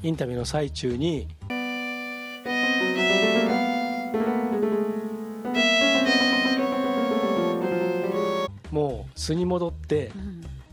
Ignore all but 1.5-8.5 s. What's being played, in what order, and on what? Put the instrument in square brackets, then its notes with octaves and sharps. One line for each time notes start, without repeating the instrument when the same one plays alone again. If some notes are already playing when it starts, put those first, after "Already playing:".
Already playing: [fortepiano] B3 [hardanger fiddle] D5
[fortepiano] B3 [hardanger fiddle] D#5
[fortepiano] C4
F#3
[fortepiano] F#3 [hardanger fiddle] E5
[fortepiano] G3
A3
A#3
[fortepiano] B3 [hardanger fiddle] F5
[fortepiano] A3
A#3
B3
G#3
A3
G#3
B3
[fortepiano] A#3 [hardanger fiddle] E5
[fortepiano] C#4
C4
[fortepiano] B3 [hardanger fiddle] D#5
[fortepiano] C4
C4
C4
[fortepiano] B3 [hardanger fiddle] C#5
[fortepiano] C4
B3
A#3
A3
G3
F3
[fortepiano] F#3 [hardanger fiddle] C5
[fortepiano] F3
F#3
G3
[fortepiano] G#3 [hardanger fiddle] C#5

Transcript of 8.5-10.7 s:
もう素に戻ってうん。